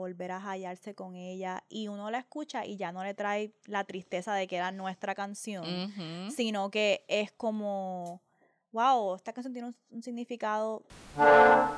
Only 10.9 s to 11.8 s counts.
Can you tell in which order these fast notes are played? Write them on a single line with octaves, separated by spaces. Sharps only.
D3 D4 A#3 C4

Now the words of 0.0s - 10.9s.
volver a hallarse con ella y uno la escucha y ya no le trae la tristeza de que era nuestra canción, sino que es como, wow, esta canción tiene un, un significado